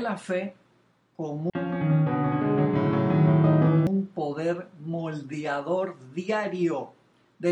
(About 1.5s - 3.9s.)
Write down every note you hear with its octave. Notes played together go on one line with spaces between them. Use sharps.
F3 C#4
C#4
D#3
C#4
B2 D3
C#4
D3
G#3
D3 F#3
A2 D3
C#3
F#3
D#3 F#3
A2
D#4
E3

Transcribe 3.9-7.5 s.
un poder moldeador diario de